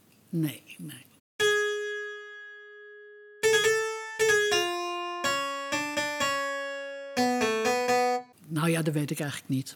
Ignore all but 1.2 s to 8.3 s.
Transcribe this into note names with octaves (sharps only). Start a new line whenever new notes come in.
G#4
A4
G#4
A4
A4
G#4
F4
C#4
D4
D4
C#4
B3
A3
B3
B3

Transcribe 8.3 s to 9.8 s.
Nou ja, dat weet ik eigenlijk niet.